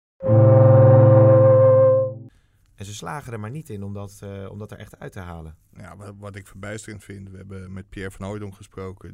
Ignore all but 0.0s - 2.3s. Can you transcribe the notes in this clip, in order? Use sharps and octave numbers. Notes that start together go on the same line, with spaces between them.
A2 C3 C5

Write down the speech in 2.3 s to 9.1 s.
En ze slagen er maar niet in om dat, om dat er echt uit te halen. Ja, wat, wat ik verbijsterend vind. We hebben met Pierre van Hooydonk gesproken.